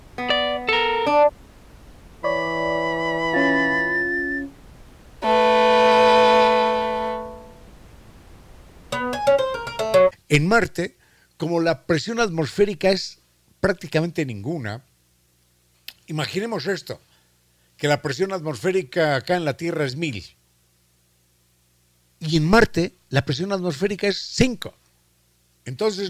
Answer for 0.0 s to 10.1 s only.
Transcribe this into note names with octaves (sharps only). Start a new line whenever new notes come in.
B3
D5
A4 A#4
D4
E3 C#5 D5 B5
C#4 F4 A6
A3 B4
B3
G#5
C#4
C5
A#4
A#4
A3
F#3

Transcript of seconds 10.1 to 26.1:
en Marte, como la presión atmosférica es prácticamente ninguna, imaginemos esto, que la presión atmosférica acá en la Tierra es mil y en Marte la presión atmosférica es 5. Entonces